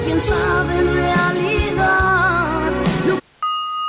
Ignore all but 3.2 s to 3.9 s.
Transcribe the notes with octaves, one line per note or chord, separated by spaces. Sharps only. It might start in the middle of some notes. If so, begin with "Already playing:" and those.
D#6